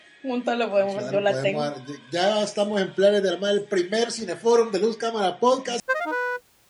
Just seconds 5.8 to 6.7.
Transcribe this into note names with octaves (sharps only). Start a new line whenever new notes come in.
C5
D#5
F5
D#4
B4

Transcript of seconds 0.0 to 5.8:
Juntos lo podemos, Claro, yo la podemos tengo. Ya estamos en planes de armar el primer cineforum de Luz Cámara Podcast.